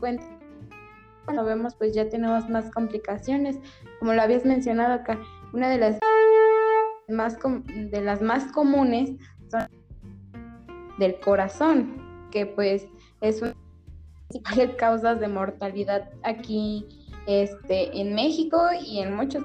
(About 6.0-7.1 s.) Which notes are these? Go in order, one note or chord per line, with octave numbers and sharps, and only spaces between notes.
A4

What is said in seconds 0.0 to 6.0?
cuenta. Cuando vemos, pues ya tenemos más complicaciones. Como lo habías mencionado acá, una de las